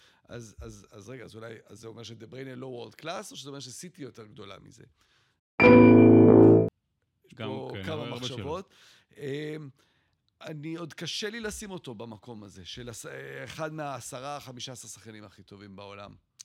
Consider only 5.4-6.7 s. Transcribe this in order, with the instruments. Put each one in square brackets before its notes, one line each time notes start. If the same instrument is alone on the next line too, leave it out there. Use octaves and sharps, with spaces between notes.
[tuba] A1 [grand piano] B3 D7
[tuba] A1